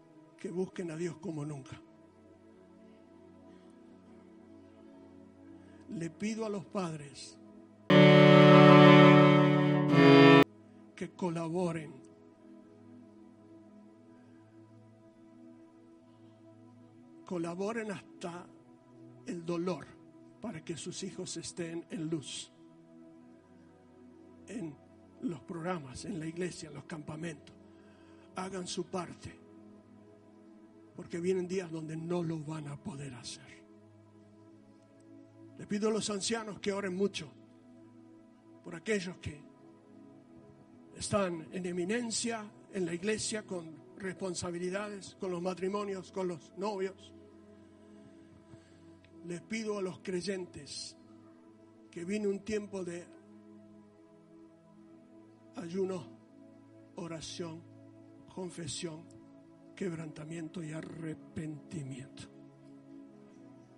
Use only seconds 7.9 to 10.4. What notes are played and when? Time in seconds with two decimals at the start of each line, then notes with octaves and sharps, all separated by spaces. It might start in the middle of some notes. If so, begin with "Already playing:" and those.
Already playing: D3 F#3
9.91 C#3 E3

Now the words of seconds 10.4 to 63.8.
que colaboren colaboren hasta el dolor para que sus hijos estén en luz, en los programas, en la iglesia, en los campamentos. Hagan su parte, porque vienen días donde no lo van a poder hacer. Le pido a los ancianos que oren mucho por aquellos que están en eminencia en la iglesia con responsabilidades, con los matrimonios, con los novios. Les pido a los creyentes que viene un tiempo de ayuno, oración, confesión, quebrantamiento y arrepentimiento.